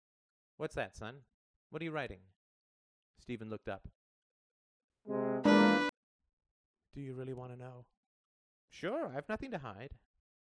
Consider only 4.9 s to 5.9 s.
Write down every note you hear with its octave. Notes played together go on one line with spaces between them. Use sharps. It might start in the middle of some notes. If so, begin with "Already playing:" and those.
C3 G#3
E2 F3 G#3 A#3 D4 B4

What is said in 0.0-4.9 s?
What's that, son? What are you writing? Stephen looked up.